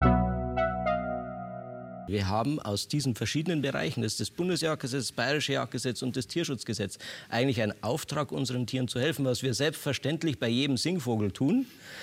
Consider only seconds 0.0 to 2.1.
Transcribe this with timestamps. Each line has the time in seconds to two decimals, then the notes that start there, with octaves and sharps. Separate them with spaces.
0.01 C2 B2 F#3 B3 E5 F#5
0.57 E5 F#5
0.86 D#5 F5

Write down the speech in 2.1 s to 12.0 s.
Wir haben aus diesen verschiedenen Bereichen, das ist das Bundesjagdgesetz, das Bayerische Jagdgesetz und das Tierschutzgesetz, eigentlich einen Auftrag, unseren Tieren zu helfen, was wir selbstverständlich bei jedem Singvogel tun